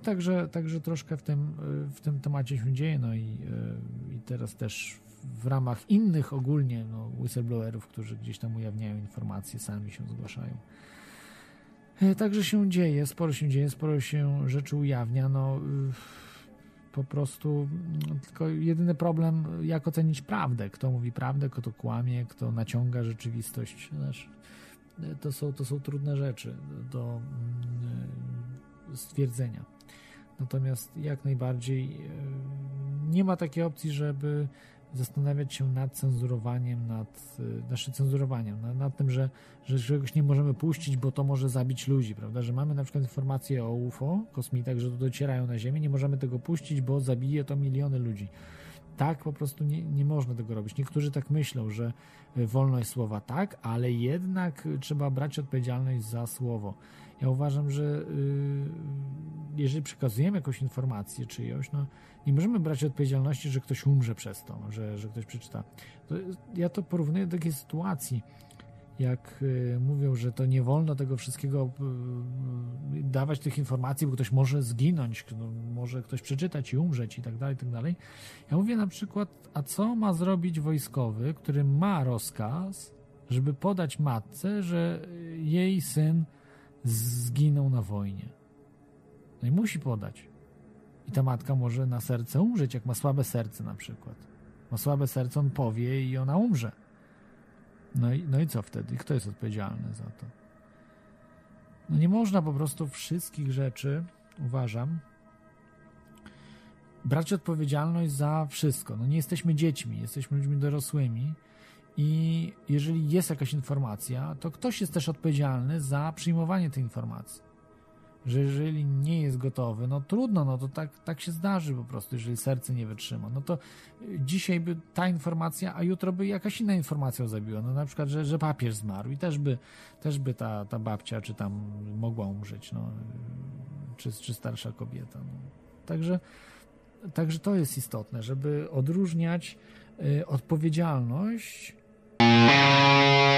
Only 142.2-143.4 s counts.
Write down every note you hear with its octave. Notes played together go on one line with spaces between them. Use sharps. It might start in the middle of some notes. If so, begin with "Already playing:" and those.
Already playing: A#2
C#3